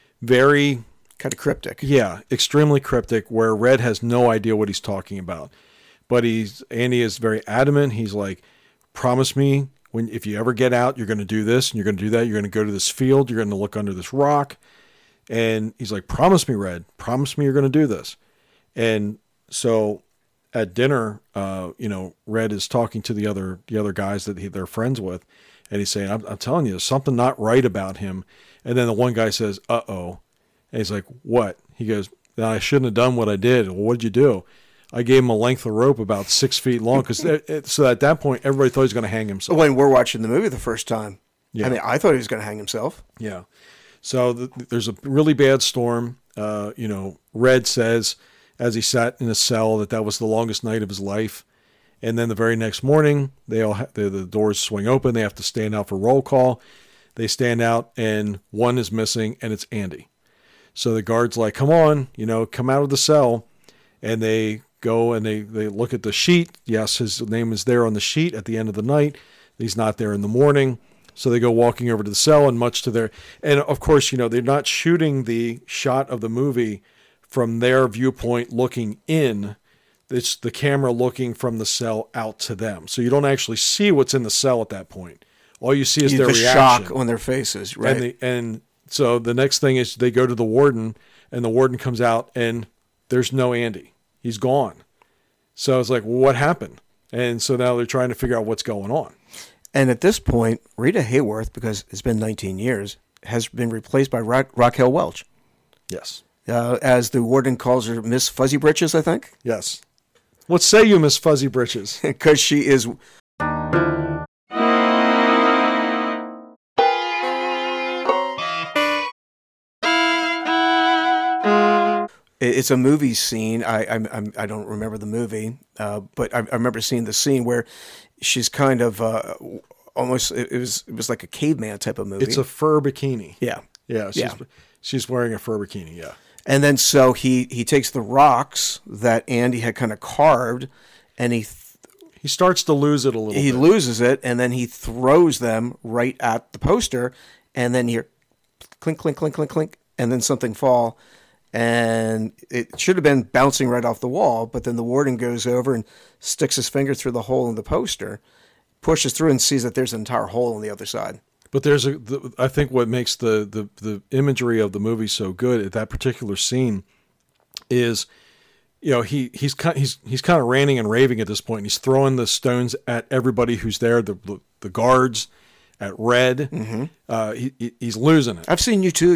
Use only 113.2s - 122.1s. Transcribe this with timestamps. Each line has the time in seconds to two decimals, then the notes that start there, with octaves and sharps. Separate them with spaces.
113.40 D#2 D4 D#4
113.73 D3 F3 D4 E4
114.53 A#3 C4 D#4 E4 D#5 F#5
116.78 F4 G#4 A#4 B4 G5 B5
117.23 C4
118.05 F#4 C#5 A#5 C6
118.38 E3 D#5 F5
118.76 D4 A#4 B4 C#6
119.83 E4 F5
120.45 E4 F#5
121.43 G#3 F4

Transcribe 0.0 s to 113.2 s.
very Kind of cryptic. Yeah, extremely cryptic. Where Red has no idea what he's talking about, but he's Andy is very adamant. He's like, "Promise me when if you ever get out, you're going to do this and you're going to do that. You're going to go to this field. You're going to look under this rock." And he's like, "Promise me, Red. Promise me you're going to do this." And so at dinner, uh, you know, Red is talking to the other the other guys that he, they're friends with, and he's saying, I'm, "I'm telling you, there's something not right about him." And then the one guy says, "Uh oh," and he's like, "What?" He goes, "I shouldn't have done what I did." Well, what'd you do? I gave him a length of rope about six feet long because so at that point everybody thought he was going to hang himself. When we're watching the movie the first time, Yeah. I mean, I thought he was going to hang himself. Yeah. So th- there's a really bad storm. Uh, you know, Red says as he sat in a cell that that was the longest night of his life. And then the very next morning, they all ha- the, the doors swing open. They have to stand out for roll call. They stand out, and one is missing, and it's Andy. So the guards like, come on, you know, come out of the cell, and they go and they they look at the sheet. Yes, his name is there on the sheet at the end of the night. He's not there in the morning. So they go walking over to the cell, and much to their and of course, you know, they're not shooting the shot of the movie from their viewpoint looking in. It's the camera looking from the cell out to them. So you don't actually see what's in the cell at that point. All you see is the their shock reaction. on their faces, right? And, the, and so the next thing is they go to the warden, and the warden comes out, and there's no Andy. He's gone. So it's like, well, what happened? And so now they're trying to figure out what's going on. And at this point, Rita Hayworth, because it's been 19 years, has been replaced by Ra- Raquel Welch, Yes. Uh, as the warden calls her Miss Fuzzy Britches, I think, Yes. What say you, Miss Fuzzy Britches? because she is.